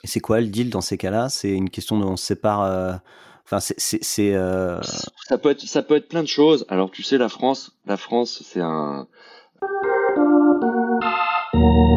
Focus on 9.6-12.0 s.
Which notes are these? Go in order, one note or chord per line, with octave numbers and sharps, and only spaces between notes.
G4
G4 A#4 C5
D4 F4
A#3 F#4
F5 A5 C6 D#6 E6
D#2 A#2 F#3 A#3 A#5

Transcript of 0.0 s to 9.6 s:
Et c'est quoi le deal dans ces cas-là? C'est une question dont on se sépare. Enfin, c'est, c'est, ça peut être ça peut être plein de choses. Alors tu sais, la France, la France, c'est un